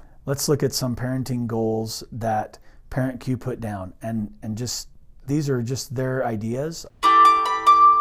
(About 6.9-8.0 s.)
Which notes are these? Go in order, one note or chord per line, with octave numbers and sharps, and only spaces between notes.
A3 E4 G4 D6
D6
B5
D6